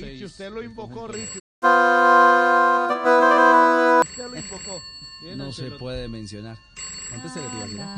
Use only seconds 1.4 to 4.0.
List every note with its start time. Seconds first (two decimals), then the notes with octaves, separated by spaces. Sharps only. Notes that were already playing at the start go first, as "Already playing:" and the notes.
1.63 B3 F4 C5
2.89 B3 E4 D5
3.05 B4
3.21 C5
3.30 D5
3.37 C5
3.52 B4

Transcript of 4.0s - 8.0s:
usted lo invocó. Bien, no se puede mencionar. Contéstele, Rivalidad.